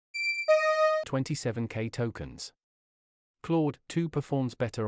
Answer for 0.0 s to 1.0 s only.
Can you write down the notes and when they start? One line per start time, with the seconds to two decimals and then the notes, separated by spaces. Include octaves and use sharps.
0.14 D7
0.48 D#5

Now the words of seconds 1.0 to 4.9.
27k tokens. Claude 2 performs better